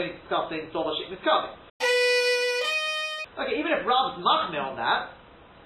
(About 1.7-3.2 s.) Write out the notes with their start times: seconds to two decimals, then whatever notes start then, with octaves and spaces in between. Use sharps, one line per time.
1.80 B4
2.62 D#5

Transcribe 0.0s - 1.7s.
only discussing Dova Shik Miskavi.